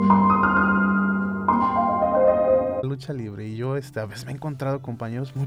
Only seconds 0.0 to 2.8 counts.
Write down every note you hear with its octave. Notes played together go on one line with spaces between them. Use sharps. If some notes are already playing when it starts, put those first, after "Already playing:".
Already playing: G2 G3 A#3 C6
C6
D#6
F6
F6
A#2 A#3 C6
G5
F5
D#5
D#5
C5
D#5
D#5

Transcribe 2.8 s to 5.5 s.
lucha libre y yo este, a veces me he encontrado compañeros muy